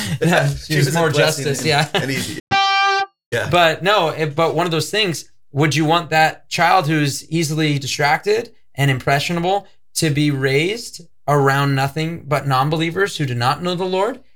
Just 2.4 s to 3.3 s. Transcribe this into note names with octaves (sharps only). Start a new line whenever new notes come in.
G4